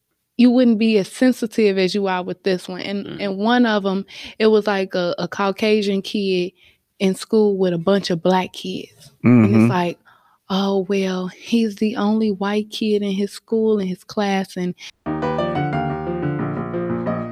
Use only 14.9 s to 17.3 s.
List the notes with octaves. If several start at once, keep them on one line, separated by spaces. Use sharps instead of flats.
D#2 D#4
D#2 B4
F3 D5
D3 F#5
D#2 F5
D#2
F3
D3
A#1
A#1
F3
A#2
A#1 D#5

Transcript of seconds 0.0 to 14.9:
you wouldn't be as sensitive as you are with this one and Mm. and one of them it was like a, a caucasian kid in school with a bunch of black kids. And Mhm. it's like oh well he's the only white kid in his school in his class and